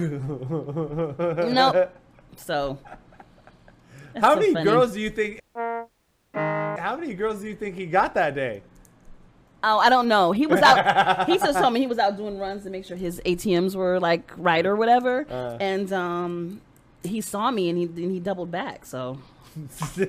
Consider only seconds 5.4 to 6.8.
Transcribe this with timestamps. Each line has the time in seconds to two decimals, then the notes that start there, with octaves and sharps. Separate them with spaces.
5.56 A#3
6.35 D#3 G#3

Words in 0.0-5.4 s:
nope. So. How so many funny. girls do you think?